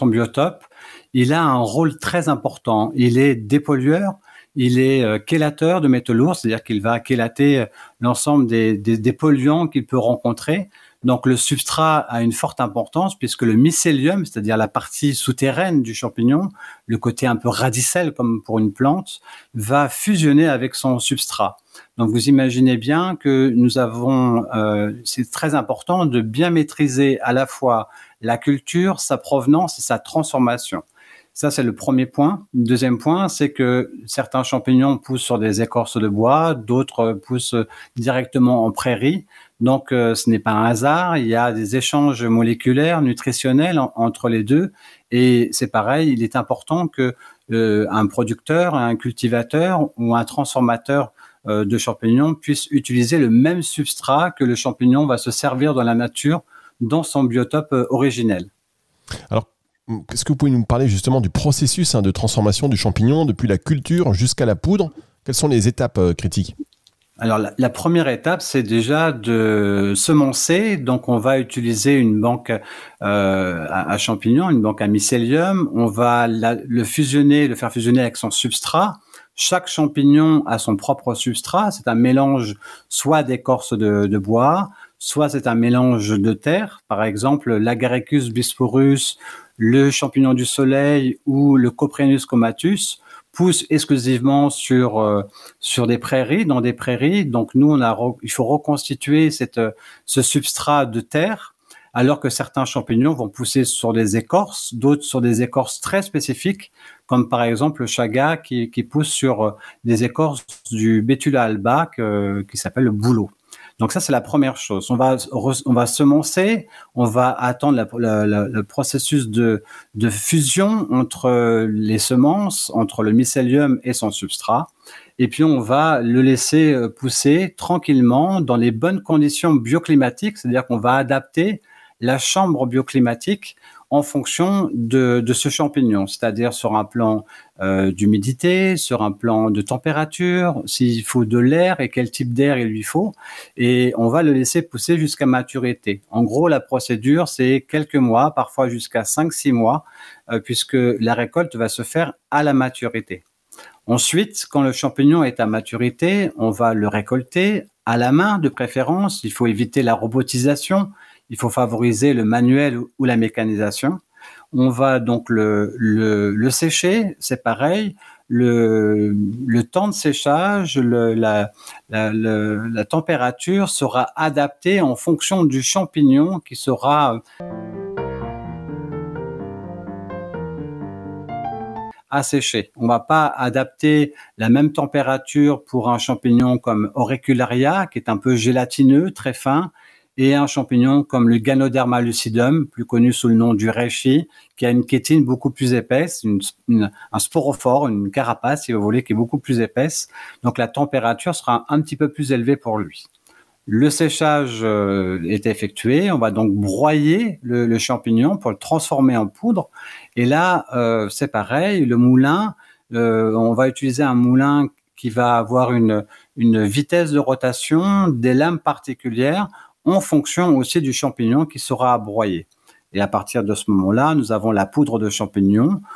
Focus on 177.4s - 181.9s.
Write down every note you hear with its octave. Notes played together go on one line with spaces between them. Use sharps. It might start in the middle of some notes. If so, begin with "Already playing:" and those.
Already playing: F3 D5
A2
G3
C2 A#4
A#2
E2
D3
E2 A4
C3 A#4
G2
F3
G2
F3 C5
E2 A#4
D3
G2
D3
A#2 F5
G5
A3
G5
A5